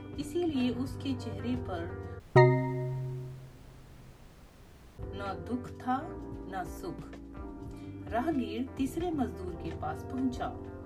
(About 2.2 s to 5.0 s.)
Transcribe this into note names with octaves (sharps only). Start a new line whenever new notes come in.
C3 F#4 D#5 A#5 A#6 C7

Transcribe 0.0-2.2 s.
इसीलिए उसके चेहरे पर